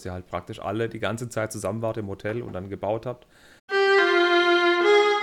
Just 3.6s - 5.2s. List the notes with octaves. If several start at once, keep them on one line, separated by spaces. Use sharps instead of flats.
G4
F4
G#4